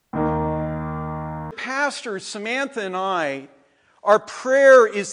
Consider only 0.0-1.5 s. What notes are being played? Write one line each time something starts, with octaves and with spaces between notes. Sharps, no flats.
D#2 D#3 A#3 D#4